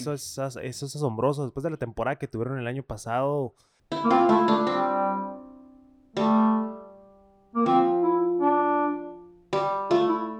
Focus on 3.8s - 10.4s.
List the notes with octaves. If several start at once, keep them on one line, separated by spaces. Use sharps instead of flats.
E4
A#3
C4 F4
A3 E4
A3 D4
G3 C4
G3 A3
A#3
F3 C4
E4
D4
G3
A3 F4
E4